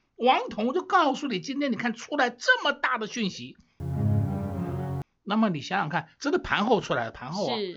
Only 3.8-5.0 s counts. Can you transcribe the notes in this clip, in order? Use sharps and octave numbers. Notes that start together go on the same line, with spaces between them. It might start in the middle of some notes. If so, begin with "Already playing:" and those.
Already playing: F2 C#3
G#2 G#3
G2 G3
F#2 F#3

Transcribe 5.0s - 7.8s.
那么你想想看，这是盘后出来的盘后啊，